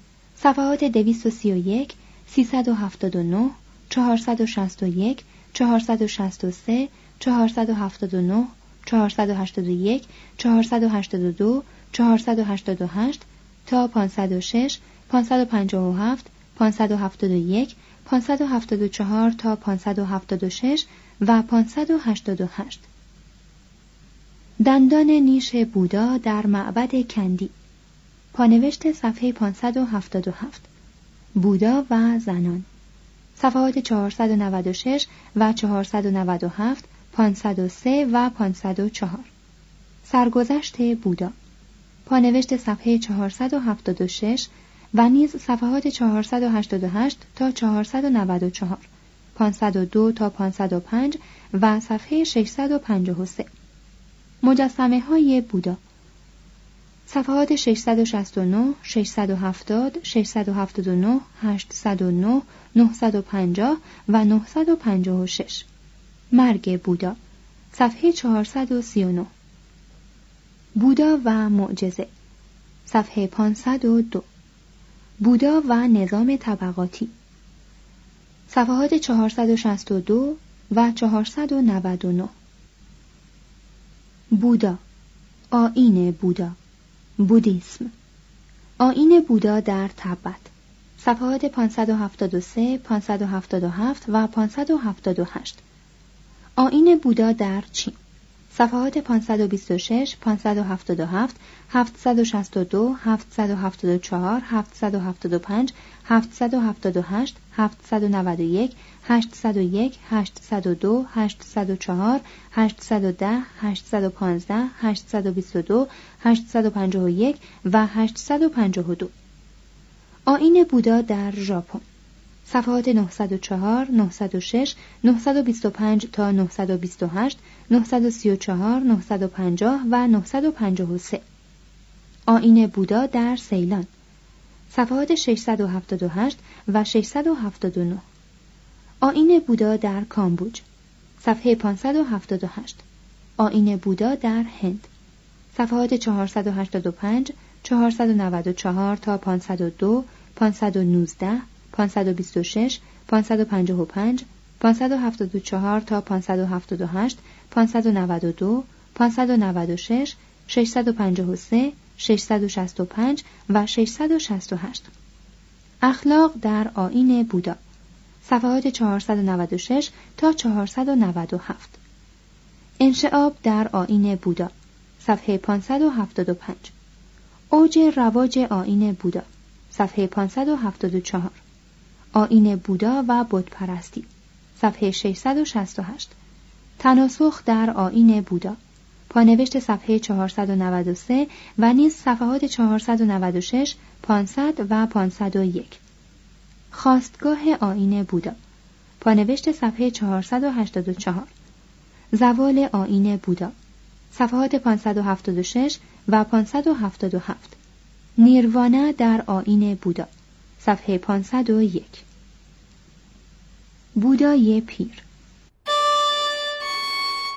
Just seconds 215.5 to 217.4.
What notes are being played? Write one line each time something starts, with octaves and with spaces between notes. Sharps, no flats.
D5
C#6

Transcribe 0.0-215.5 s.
صفحات 231 379 461 463 479 481 482 488 تا 506 557 571 574 تا 576 و 588 دندان نیش بودا در معبد کندی. پانوشت صفحه 577 بودا و زنان. صفحات 496 و 497 503 و 504 سرگذشت بودا. پانوشت صفحه 476 و نیز صفحات 488 تا 494 502 تا 505 و صفحه 653 مجسمه های بودا. صفحات 669 670 679 809 950 و 956 مرگ بودا صفحه 439 بودا و معجزه صفحه 502 بودا و نظام طبقاتی صفحات 462 و 499 بودا آین بودا. بودیسم. آین بودا در تبت. صفحات 573 577 و 578 آین بودا در چین. صفحات 526 577 762 774 775 778 791 801 802 804 810 815 822 851 و 852 آین بودا در ژاپن. صفحات 904 906 925 تا 928 934 950 و 953 آین بودا در سیلان. صفحات 678 و 679 آین بودا در کامبوج. صفحه 578 آین بودا در هند. صفحات 485 494 تا 502 519 526 555 574 تا 578 592 596 653 665 و 668 اخلاق در آین بودا. صفحات 496 تا 497 انشعاب در آین بودا. صفحه 575 اوج رواج آین بودا. صفحه 574 آین بودا و پرستی صفحه 668 تناسخ در آین بودا. پانوشت صفحه 493 و نیز صفحات 496 500 و 501 خواستگاه آین بودا. پانوشت صفحه 484 زوال آین بودا. صفحات 576 و 577 نیروانا در آین بودا. صفحه 501 بودای پیر.